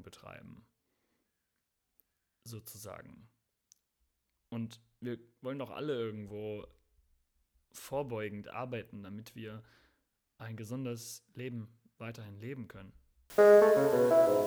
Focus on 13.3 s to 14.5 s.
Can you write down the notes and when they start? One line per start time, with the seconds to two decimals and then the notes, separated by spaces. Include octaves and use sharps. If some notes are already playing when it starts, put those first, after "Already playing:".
13.38 G#3
13.61 A3
13.76 C#3
13.93 B2
14.10 E4
14.27 G#2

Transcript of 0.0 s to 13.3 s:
betreiben? Sozusagen. Und wir wollen doch alle irgendwo vorbeugend arbeiten, damit wir ein gesundes Leben weiterhin leben können.